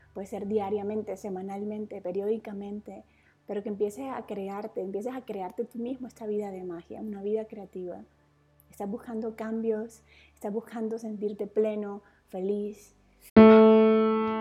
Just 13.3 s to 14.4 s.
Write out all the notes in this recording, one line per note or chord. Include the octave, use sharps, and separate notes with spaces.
A3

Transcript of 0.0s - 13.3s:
puede ser diariamente, semanalmente, periódicamente, pero que empieces a crearte, empieces a crearte tú mismo esta vida de magia, una vida creativa. Estás buscando cambios, estás buscando sentirte pleno, feliz.